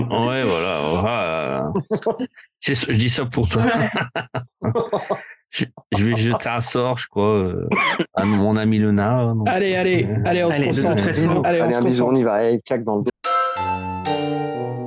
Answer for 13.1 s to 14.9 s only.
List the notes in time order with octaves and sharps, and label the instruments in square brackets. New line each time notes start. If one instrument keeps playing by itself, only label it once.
[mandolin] C5 F5 E6
[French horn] F#2 [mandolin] A5
[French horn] D3 [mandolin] A#4 G5
[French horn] B2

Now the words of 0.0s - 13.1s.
Ouais, voilà. voilà. C'est- je dis ça pour toi. je, je vais jeter un sort, je crois, euh, à mon ami le nain. donc. Allez, allez, allez, on Allez, se de concentre. façon, Allez, on Allez, se un bisou, on concentre. y va. Allez, claque dans le dos.